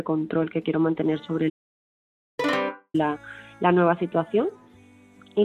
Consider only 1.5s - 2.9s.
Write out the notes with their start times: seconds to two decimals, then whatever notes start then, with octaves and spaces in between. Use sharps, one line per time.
2.39 B4
2.44 D4
2.48 C4
2.53 G3